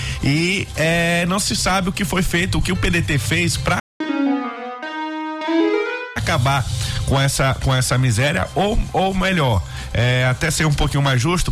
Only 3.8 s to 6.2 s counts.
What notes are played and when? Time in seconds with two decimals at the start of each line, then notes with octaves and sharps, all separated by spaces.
4.00 D#4
4.09 C#4
4.26 B3
4.44 A#3
4.57 B3
4.82 D#4
5.41 D#4
5.47 E4
5.60 G#4
5.73 A#4
5.86 B4